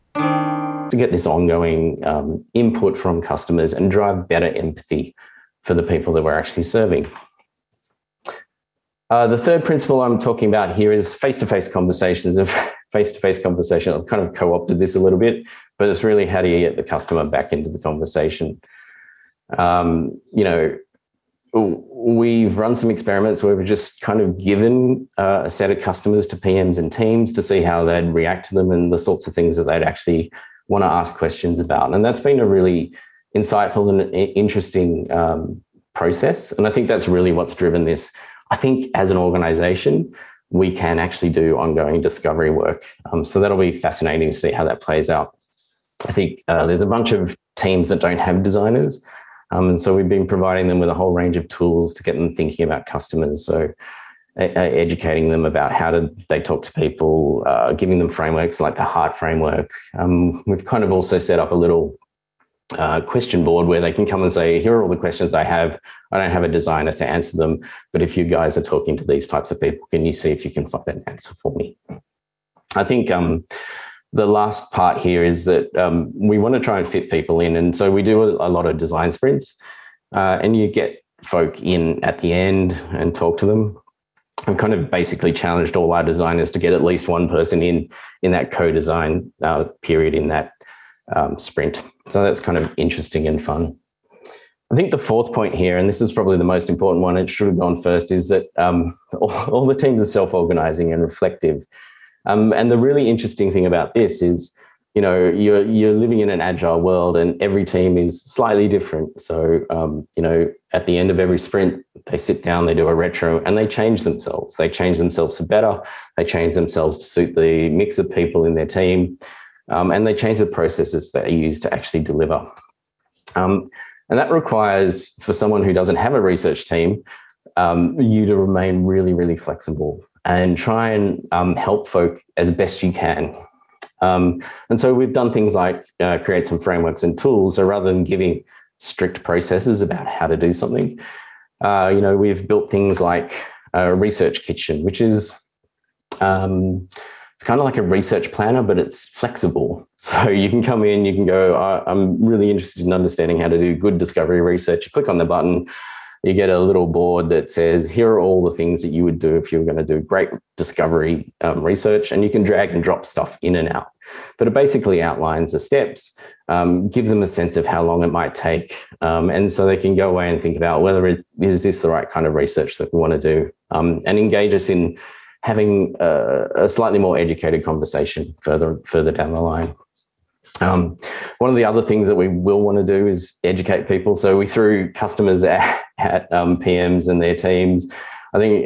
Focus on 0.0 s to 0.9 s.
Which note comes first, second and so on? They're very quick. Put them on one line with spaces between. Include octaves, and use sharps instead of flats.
D4 D#3 C4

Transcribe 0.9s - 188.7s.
to get this ongoing um, input from customers and drive better empathy for the people that we're actually serving. Uh, the third principle I'm talking about here is face-to-face conversations of face-to-face conversation. I've kind of co-opted this a little bit, but it's really how do you get the customer back into the conversation? Um, you know, we've run some experiments where we've just kind of given uh, a set of customers to PMs and teams to see how they'd react to them and the sorts of things that they'd actually want to ask questions about. And that's been a really insightful and interesting um, process. And I think that's really what's driven this. I think as an organization, we can actually do ongoing discovery work. Um, so that'll be fascinating to see how that plays out. I think uh, there's a bunch of teams that don't have designers. Um, and so we've been providing them with a whole range of tools to get them thinking about customers. So educating them about how to they talk to people, uh, giving them frameworks like the Heart framework. Um, we've kind of also set up a little uh, question board where they can come and say, here are all the questions I have. I don't have a designer to answer them, but if you guys are talking to these types of people, can you see if you can find an answer for me? I think um, the last part here is that um, we want to try and fit people in. And so we do a, a lot of design sprints, uh, and you get folk in at the end and talk to them. I've kind of basically challenged all our designers to get at least one person in in that co-design uh, period in that um, sprint. So that's kind of interesting and fun. I think the fourth point here, and this is probably the most important one, it should have gone first, is that um, all, all the teams are self-organizing and reflective. Um, and the really interesting thing about this is, you know, you're you're living in an agile world, and every team is slightly different. So, um, you know, at the end of every sprint, they sit down, they do a retro, and they change themselves. They change themselves for better. They change themselves to suit the mix of people in their team, um, and they change the processes that are used to actually deliver. Um, And that requires, for someone who doesn't have a research team, um, you to remain really, really flexible and try and um, help folk as best you can. Um, and so we've done things like uh, create some frameworks and tools. So rather than giving strict processes about how to do something, uh, you know, we've built things like a research kitchen, which is um, it's kind of like a research planner, but it's flexible. So you can come in, you can go, I'm really interested in understanding how to do good discovery research. You click on the button, you get a little board that says, here are all the things that you would do if you were going to do great discovery um, research. And you can drag and drop stuff in and out. But it basically outlines the steps, um, gives them a sense of how long it might take. Um, and so they can go away and think about whether it is this the right kind of research that we want to do um, and engage us in having a, a slightly more educated conversation further, further down the line. Um, one of the other things that we will want to do is educate people. So we threw customers at, at um, PMs and their teams. I think